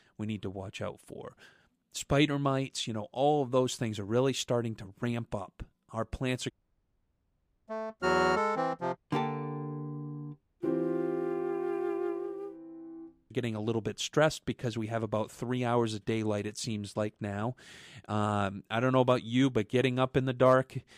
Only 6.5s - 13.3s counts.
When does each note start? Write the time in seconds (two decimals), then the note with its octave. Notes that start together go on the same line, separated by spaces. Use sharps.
7.69 A3
8.02 E2 F#3 F#4 F6
8.35 G#3 A4
8.56 E3 C4
8.81 C3 F3
9.12 D3 A#3 G4 A4
10.63 E3 C4 F4 G4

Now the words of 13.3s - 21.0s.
getting a little bit stressed because we have about three hours of daylight, it seems like now. Um, I don't know about you, but getting up in the dark